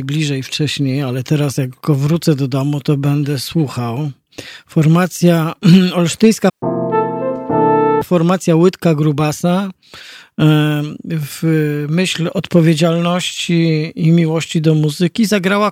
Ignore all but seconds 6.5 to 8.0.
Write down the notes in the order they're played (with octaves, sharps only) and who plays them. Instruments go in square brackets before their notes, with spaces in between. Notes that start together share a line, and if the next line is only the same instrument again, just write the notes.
[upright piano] C3 F3 A#3 E4
[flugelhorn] A4
C5
[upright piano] C3 E3 A#3 D4 [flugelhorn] A4